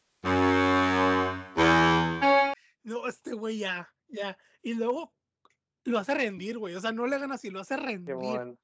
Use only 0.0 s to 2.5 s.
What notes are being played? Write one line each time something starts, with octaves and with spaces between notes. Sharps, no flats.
F#2
E2
C#4